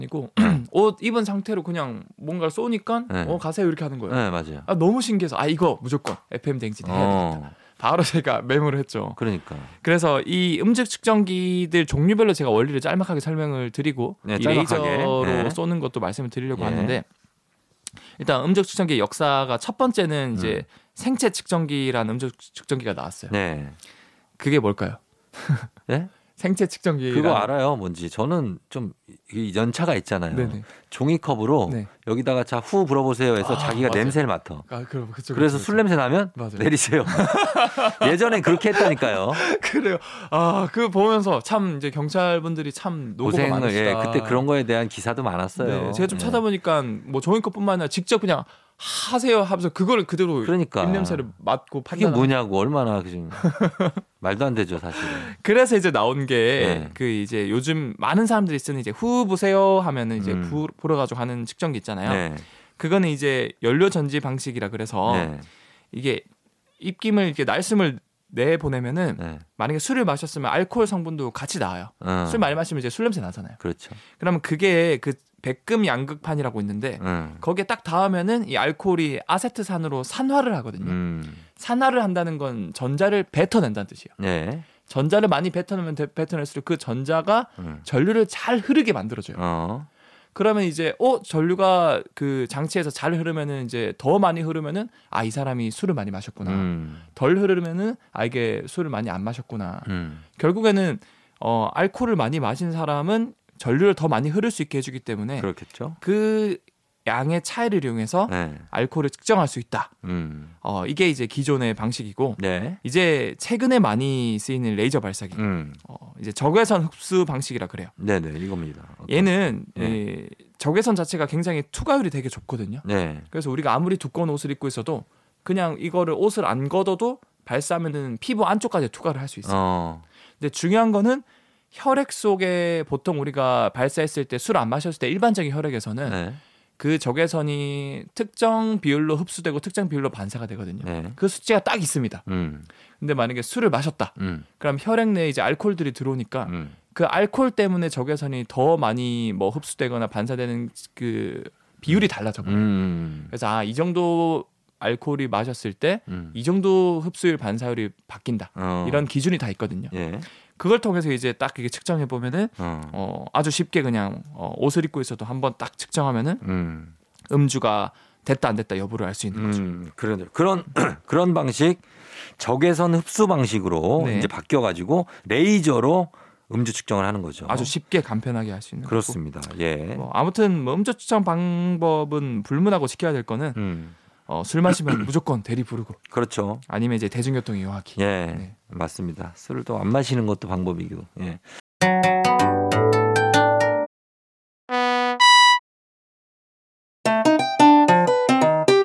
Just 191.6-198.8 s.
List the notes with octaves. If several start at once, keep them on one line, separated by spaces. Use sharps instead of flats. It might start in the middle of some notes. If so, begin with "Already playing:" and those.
F#3
F#3
B3
G2
A2
A4
G5
D4
A#4
B3
B5
A3
D#4
G5
D4
F3
B4
C4
D#3
G4